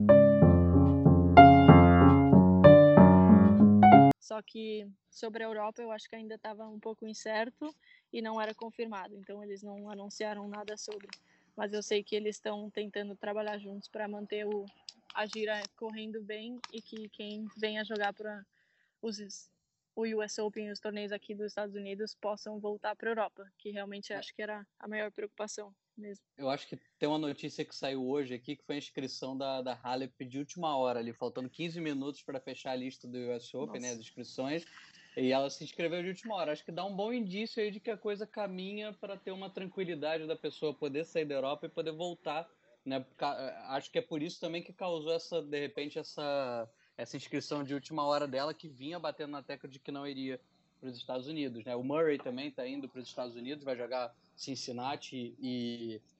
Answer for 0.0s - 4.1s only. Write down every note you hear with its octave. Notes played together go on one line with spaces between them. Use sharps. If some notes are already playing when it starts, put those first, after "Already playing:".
Already playing: G#2
C#3 D5
F2
C#3
F2
C#3 F5
F2
C#3
F#2
D3 D5
F#2
G#2
G#2
F#5
C#3 F5